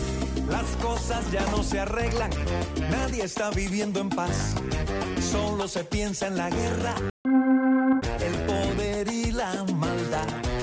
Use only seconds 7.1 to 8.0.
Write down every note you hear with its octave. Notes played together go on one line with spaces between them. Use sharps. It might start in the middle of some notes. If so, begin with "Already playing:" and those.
C4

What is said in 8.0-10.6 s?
el poder y la maldad.